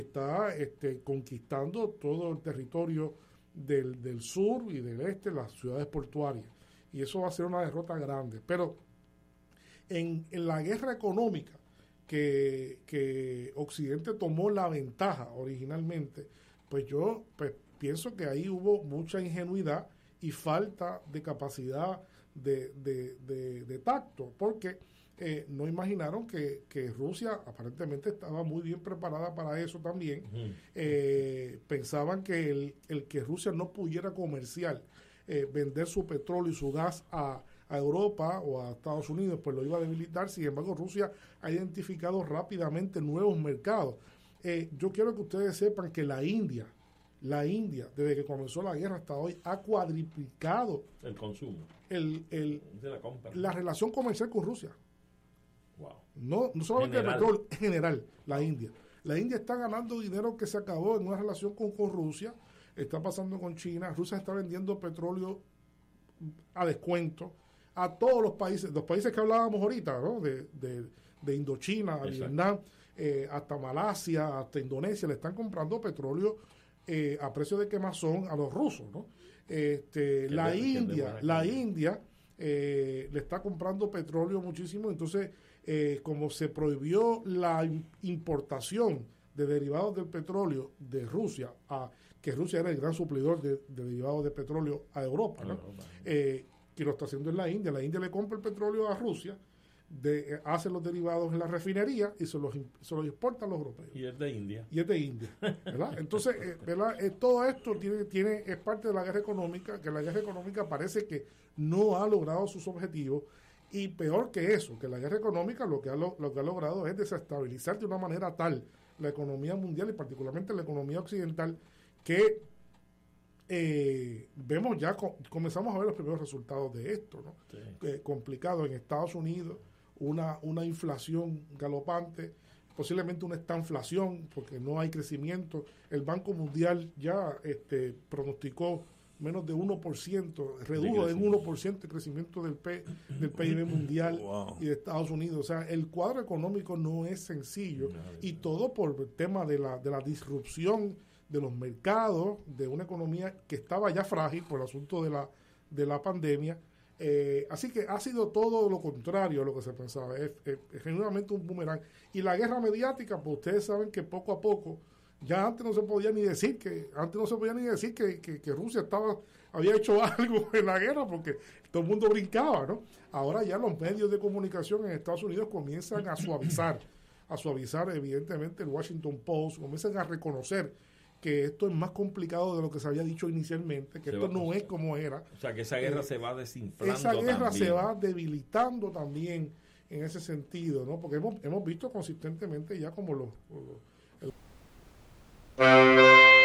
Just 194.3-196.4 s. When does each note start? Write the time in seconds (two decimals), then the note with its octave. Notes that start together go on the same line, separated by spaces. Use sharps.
195.60 C3
195.97 C5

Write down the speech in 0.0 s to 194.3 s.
está este, conquistando todo el territorio del, del sur y del este las ciudades portuarias. Y eso va a ser una derrota grande. Pero en, en la guerra económica que, que Occidente tomó la ventaja originalmente, pues yo pues, pienso que ahí hubo mucha ingenuidad y falta de capacidad de, de, tacto, porque eh, no imaginaron que, Rusia aparentemente estaba muy bien preparada para eso también. Eh, pensaban que el, el, que Rusia no pudiera comercial eh, vender su petróleo y su gas a, a Europa o a Estados Unidos, pues lo iba a debilitar. Sin embargo, Rusia ha identificado rápidamente nuevos mercados. yo quiero que ustedes sepan que la India, la India, desde que comenzó la guerra hasta hoy, ha cuadriplicado el consumo, el, el la, relación comercial con Rusia. Wow. No, no solamente el petróleo, en general, la India. La India está ganando dinero que se acabó en una relación con, con Rusia, está pasando con China, Rusia está vendiendo petróleo a descuento a todos los países, los países que hablábamos ahorita, ¿no? de, de, Indochina, a Vietnam, eh, hasta Malasia, hasta Indonesia, le están comprando petróleo eh, a precio de quemazón a los rusos, ¿no? Este, la, India, la India, eh, le está comprando petróleo muchísimo, entonces eh, como se prohibió la importación de derivados del petróleo de Rusia, a, que Rusia era el gran suplidor de, derivados de petróleo a Europa, ¿no? que lo está haciendo en la India, la India le compra el petróleo a Rusia, de, hace los derivados en la refinería y se los, se los exportan los europeos. Y es de India. Y es de India. ¿verdad? Entonces, eh, ¿verdad? Eh, todo esto tiene, tiene, es parte de la guerra económica, que la guerra económica parece que no ha logrado sus objetivos. Y peor que eso, que la guerra económica lo que ha, lo, que ha logrado es desestabilizar de una manera tal la economía mundial y particularmente la economía occidental que eh, vemos ya, comenzamos a ver los primeros resultados de esto, ¿no? complicado en Estados Unidos una, una inflación galopante, posiblemente una estanflación, porque no hay crecimiento. El Banco Mundial ya este, pronosticó menos de 1%, redujo en 1% el crecimiento del, P, del PIB mundial y de Estados Unidos. O sea, el cuadro económico no es sencillo y todo por el tema de la, de la disrupción de los mercados, de una economía que estaba ya frágil por el asunto de la, de la pandemia eh, así que ha sido todo lo contrario a lo que se pensaba. Es, genuinamente un boomerang. Y la guerra mediática, pues ustedes saben que poco a poco, ya antes no se podía ni decir que, antes no se podía ni decir que, que, Rusia estaba, había hecho algo en la guerra porque todo el mundo brincaba, ¿no? Ahora ya los medios de comunicación en Estados Unidos comienzan a suavizar, a suavizar evidentemente el Washington Post, comienzan a reconocer que esto es más complicado de lo que se había dicho inicialmente, que esto no es como era. O sea, que esa guerra eh, se va desinflando. Esa guerra se va debilitando también en ese sentido, ¿no? Porque hemos, hemos visto consistentemente ya como los, el